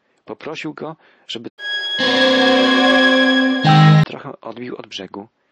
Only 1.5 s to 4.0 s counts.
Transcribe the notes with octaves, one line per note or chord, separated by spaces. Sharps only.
G#6
C4 F#4 B4 C5 D5
D#3 G#3 G5 E6 A#6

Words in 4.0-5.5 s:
trochę odbił od brzegu,